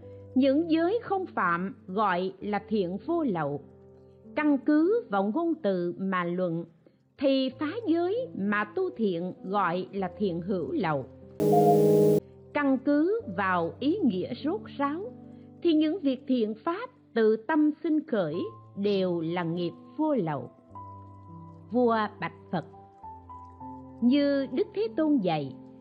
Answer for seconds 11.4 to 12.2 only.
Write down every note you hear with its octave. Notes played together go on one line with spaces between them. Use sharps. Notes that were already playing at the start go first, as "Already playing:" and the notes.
Already playing: G2 D#3 G#3
F5